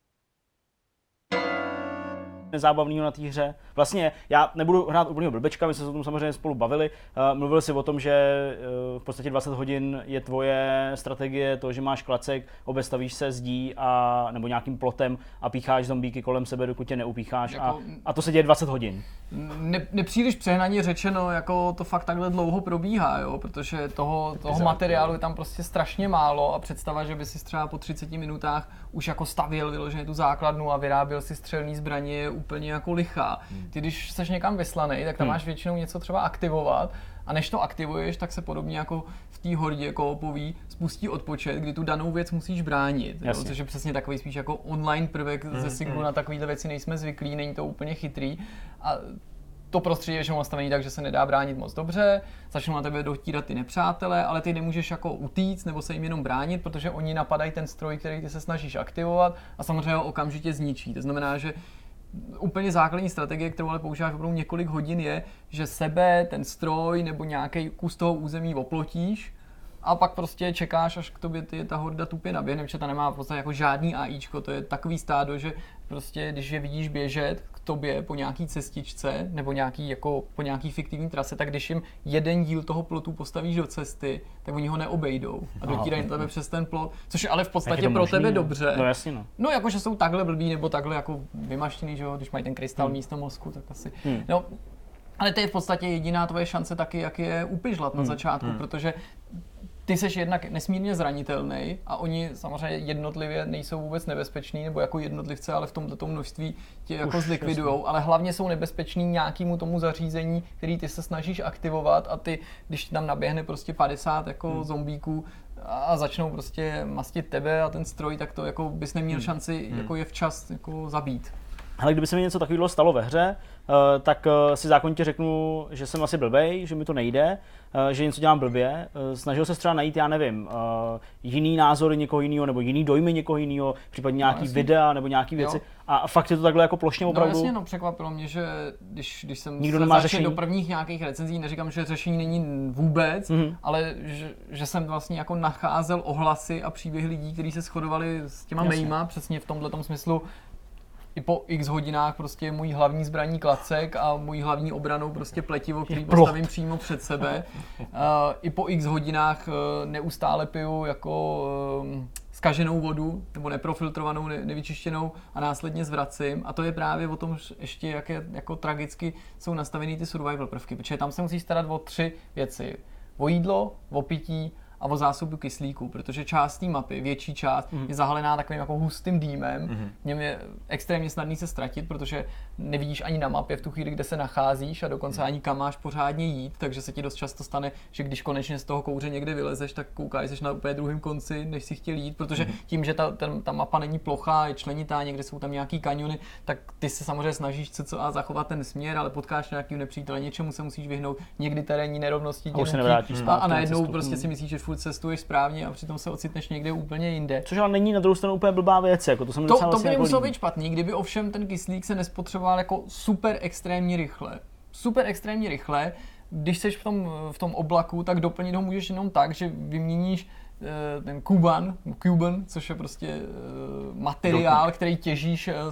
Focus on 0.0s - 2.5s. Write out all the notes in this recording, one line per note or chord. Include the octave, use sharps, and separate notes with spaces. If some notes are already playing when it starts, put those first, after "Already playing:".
F#2 B3 D4 E4 C#5 F5 B5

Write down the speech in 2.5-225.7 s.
nezábavného na té hře? Vlastně já nebudu hrát úplně blbečka, my jsme se o tom samozřejmě spolu bavili. Uh, mluvil jsi o tom, že uh, v podstatě 20 hodin je tvoje strategie to, že máš klacek, obestavíš se zdí a, nebo nějakým plotem a pícháš zombíky kolem sebe, dokud tě neupícháš jako... a, a to se děje 20 hodin. Ne, nepříliš přehnaně normálně řečeno, jako to fakt takhle dlouho probíhá, jo, protože toho, toho materiálu je tam prostě strašně málo a představa, že by si třeba po 30 minutách už jako stavěl vyloženě tu základnu a vyráběl si střelný zbraně je úplně jako lichá. Hmm. Ty když seš někam vyslaný, tak tam hmm. máš většinou něco třeba aktivovat a než to aktivuješ, tak se podobně jako v té hordě koopový spustí odpočet, kdy tu danou věc musíš bránit. Jo? Což je přesně takový spíš jako online prvek mm, ze Siglu, mm. na takovéhle věci nejsme zvyklí, není to úplně chytrý. A to prostředí je nastavený tak, že se nedá bránit moc dobře, začnou na tebe dotírat ty nepřátelé, ale ty nemůžeš jako utíct nebo se jim jenom bránit, protože oni napadají ten stroj, který ty se snažíš aktivovat a samozřejmě ho okamžitě zničí. To znamená, že úplně základní strategie, kterou ale používáš opravdu několik hodin, je, že sebe, ten stroj nebo nějaký kus toho území oplotíš a pak prostě čekáš, až k tobě ty, ta horda tupě naběhne, protože ta nemá v podstatě jako žádný AIčko, to je takový stádo, že prostě když je vidíš běžet k tobě po nějaký cestičce nebo nějaký, jako po nějaký fiktivní trase, tak když jim jeden díl toho plotu postavíš do cesty, tak oni ho neobejdou a dotírají na tebe přes ten plot, což je ale v podstatě pro tebe no. dobře. No jasně no. No jakože jsou takhle blbí nebo takhle jako vymaštěný, že jo, když mají ten krystal hmm. místo mozku, tak asi. Hmm. No, ale to je v podstatě jediná tvoje šance taky, jak je upižlat na hmm. začátku, hmm. protože ty seš jednak nesmírně zranitelný a oni samozřejmě jednotlivě nejsou vůbec nebezpeční, nebo jako jednotlivce, ale v tomto množství tě jako zlikvidujou, ale hlavně jsou nebezpeční nějakému tomu zařízení, který ty se snažíš aktivovat a ty, když tam naběhne prostě 50 jako hmm. zombíků a začnou prostě mastit tebe a ten stroj, tak to jako bys neměl hmm. šanci hmm. jako je včas jako zabít. Ale kdyby se mi něco takového stalo ve hře, tak eh, si zákonitě řeknu, že jsem asi blbej, že mi to nejde, eh, že něco dělám blbě. Snažil se třeba najít, já nevím, jiný názory někoho jiného nebo jiný dojmy někoho jiného, případně nějaký no, videa nebo nějaké věci. Jo. A fakt je to takhle jako plošně no, opravdu. No jasně, no překvapilo mě, že když, když jsem Nikdo nemá řešení. do prvních nějakých recenzí, neříkám, že řešení není vůbec, mm-hmm. ale že, že, jsem vlastně jako nacházel ohlasy a příběhy lidí, kteří se shodovali s těma jasně. mejma, přesně v tomhle smyslu, i po x hodinách prostě můj hlavní zbraní klacek a můj hlavní obranou prostě pletivo, který postavím přímo před sebe. Uh, I po x hodinách uh, neustále piju jako uh, skaženou vodu nebo neprofiltrovanou, ne, nevyčištěnou a následně zvracím. A to je právě o tom ještě, jak je, jako tragicky jsou nastaveny ty survival prvky, protože tam se musí starat o tři věci. O jídlo, o pití a o zásobu kyslíku, protože část té mapy, větší část, mm. je zahalená takovým jako hustým dýmem. Mm. V něm je extrémně snadný se ztratit, protože nevidíš ani na mapě v tu chvíli, kde se nacházíš a dokonce mm. ani kam máš pořádně jít, takže se ti dost často stane, že když konečně z toho kouře někde vylezeš, tak koukáš na úplně druhém konci, než si chtěl jít, protože mm. tím, že ta, ten, ta mapa není plochá, je členitá, někde jsou tam nějaký kaniony, tak ty se samozřejmě snažíš co, co a zachovat ten směr, ale potkáš nějaký nepřítele, něčemu se musíš vyhnout, někdy terénní nerovnosti. A, se nevrátíš a, a najednou prostě si myslíš, že furt cestuješ správně a přitom se ocitneš někde úplně jinde. Což ale není na druhou stranu úplně blbá věc, jako to jsem to, to by jako muselo být špatný, kdyby ovšem ten kyslík se nespotřeboval jako super extrémně rychle. Super extrémně rychle, když jsi v tom, v tom oblaku, tak doplnit ho můžeš jenom tak, že vyměníš ten Kuban, Cuban, což je prostě eh, materiál, který těžíš eh,